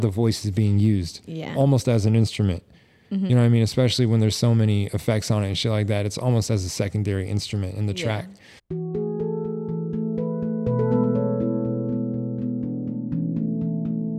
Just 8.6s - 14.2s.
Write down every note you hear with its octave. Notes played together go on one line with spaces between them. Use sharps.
E3 F#4
A3 G#4
E3 A4
A3
E3
A3
E3 B4
A3
B2 B4
A4
G#3 B3 B4
B4
B2 C#5
G#3 B3 E4
B2
G#3 B3
B2
G#3 B3
E3 D4
A3
E3 C#4
A3
E3
A3